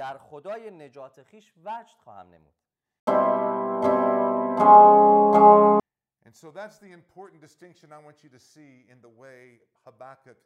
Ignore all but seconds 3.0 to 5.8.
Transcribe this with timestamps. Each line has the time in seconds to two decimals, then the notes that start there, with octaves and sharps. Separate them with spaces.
3.07 B2 G3 C4 E4
3.82 B2 G3 C4 E4
4.57 F3 G#3 C#4
5.33 F3 G#3 C#4